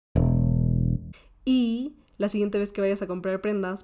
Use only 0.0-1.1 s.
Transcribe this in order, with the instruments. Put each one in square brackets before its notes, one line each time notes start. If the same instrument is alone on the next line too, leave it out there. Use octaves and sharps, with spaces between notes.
[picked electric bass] E1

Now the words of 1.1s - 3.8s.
Y la siguiente vez que vayas a comprar prendas,